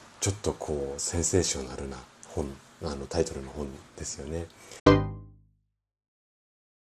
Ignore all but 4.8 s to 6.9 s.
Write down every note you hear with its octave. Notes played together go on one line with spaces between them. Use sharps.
G#1 D4 G4 B4 D#5 C6